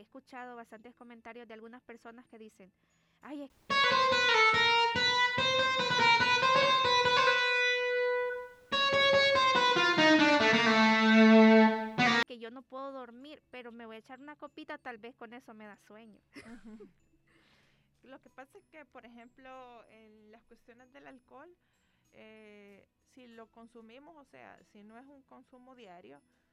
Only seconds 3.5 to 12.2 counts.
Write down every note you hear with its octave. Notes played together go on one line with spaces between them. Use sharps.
C#5
B4
C5
B4
A#4
A4
A#4
B4
C5
C5
B4
B4
A#4
B4
C5
C#5
C5
B4
B4
C5
B4
C#5
C#5
C#5
C5
B4
F4
D#4
D4
A3
A#3
A3
B3
A#3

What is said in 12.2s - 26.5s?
que yo no puedo dormir, pero me voy a echar una copita, tal vez con eso me da sueño. Lo que pasa es que, por ejemplo, en las cuestiones del alcohol, eh, si lo consumimos, o sea, si no es un consumo diario,